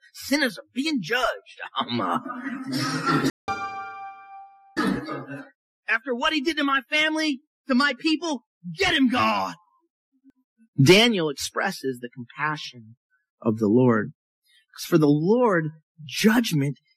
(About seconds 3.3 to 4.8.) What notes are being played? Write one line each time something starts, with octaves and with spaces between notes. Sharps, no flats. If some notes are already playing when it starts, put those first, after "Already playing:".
G5 D6 F6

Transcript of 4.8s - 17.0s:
after what he did to my family, to my people, get him, God. Daniel expresses the compassion of the Lord. Because for the Lord, judgment